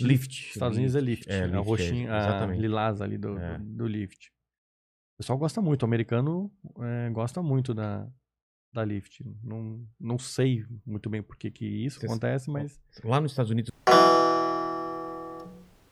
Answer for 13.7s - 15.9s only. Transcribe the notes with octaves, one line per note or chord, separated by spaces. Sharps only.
B2 E3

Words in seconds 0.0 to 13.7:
Lift. Estados Unidos é Lyft. É, É, a Lyft, roxinha, é, a exatamente. lilás ali do, É. do, do Lyft. O pessoal gosta muito, o americano é, gosta muito da, da Lyft. Não, não sei muito bem por que, que isso acontece, mas Lá nos Estados Unidos